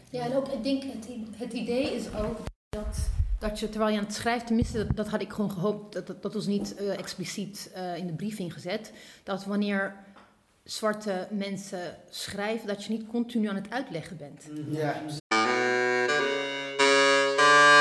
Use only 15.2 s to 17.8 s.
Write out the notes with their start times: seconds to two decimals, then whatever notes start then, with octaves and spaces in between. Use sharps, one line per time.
15.31 A2
15.46 B2
16.08 D3
16.20 C#3
16.79 C#3
17.38 D3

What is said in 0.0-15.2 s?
Ja, en ook ik denk het, het idee is ook dat, dat je terwijl je aan het schrijven, tenminste dat, had ik gewoon gehoopt, dat, dat, was niet uh, expliciet uh, in de briefing gezet, dat wanneer zwarte mensen schrijven, dat je niet continu aan het uitleggen bent. Mhm. Ja,